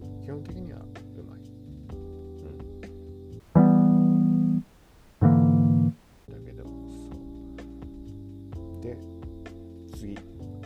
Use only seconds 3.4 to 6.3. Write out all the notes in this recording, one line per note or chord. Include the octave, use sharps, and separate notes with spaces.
E3 G3 A#3 B3
G#2 D3 E3 A#3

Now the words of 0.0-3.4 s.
基本的にはうまい。うん。